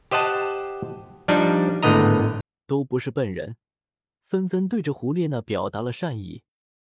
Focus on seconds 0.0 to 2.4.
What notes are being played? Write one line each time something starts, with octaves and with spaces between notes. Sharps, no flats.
G4 C5 D#5 F#5 A5
F3 G3 D4 D#4
G#1 A2 D3 B3 D#5 A#5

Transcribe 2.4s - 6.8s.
都不是笨人，纷纷对着胡列娜表达了善意。